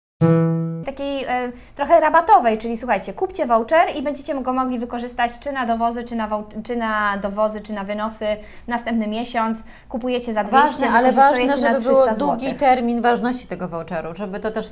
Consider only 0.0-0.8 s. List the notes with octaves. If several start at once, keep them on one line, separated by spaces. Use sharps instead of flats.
E3